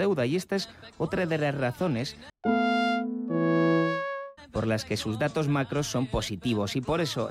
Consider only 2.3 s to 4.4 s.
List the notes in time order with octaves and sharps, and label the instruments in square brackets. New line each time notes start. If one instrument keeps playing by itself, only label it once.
[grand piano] A3 B3 [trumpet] F5
[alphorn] E3 [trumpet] C#5